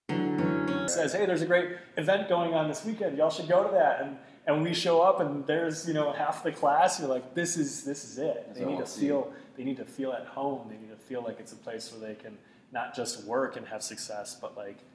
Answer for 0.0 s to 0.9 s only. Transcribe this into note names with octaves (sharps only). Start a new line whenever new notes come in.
D3 E3 F#3
E3 F#3 C#4
C#4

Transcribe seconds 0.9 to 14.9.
says, "Hey, there's a great event going on this weekend. Y'all should go to that." And and we show up, and there's you know half the class. You're like, "This is this is it." They what need to feel they need to feel at home. They need to feel like it's a place where they can not just work and have success, but like